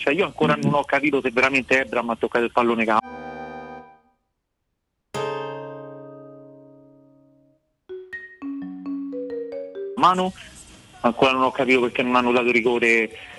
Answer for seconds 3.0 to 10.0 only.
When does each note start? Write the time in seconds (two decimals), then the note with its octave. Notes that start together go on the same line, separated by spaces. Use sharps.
3.02 D#2 B3 G5
5.14 C#3 D#4 G#4 A4 C5
7.89 F#4
8.13 A#6
8.42 C#4
8.62 F#3
8.86 C#4
9.13 B4
9.30 A#4
9.52 C#5
9.75 G4